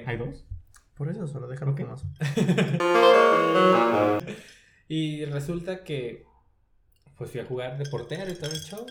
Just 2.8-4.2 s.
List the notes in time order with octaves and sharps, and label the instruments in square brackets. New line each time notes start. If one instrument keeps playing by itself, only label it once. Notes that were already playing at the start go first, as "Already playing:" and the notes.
Already playing: [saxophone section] F3
A#3
C5
G#3 C#5
E3
F#3
A#2
G#2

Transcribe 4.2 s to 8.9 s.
y resulta que. Pues fui a jugar de portero y todo el show.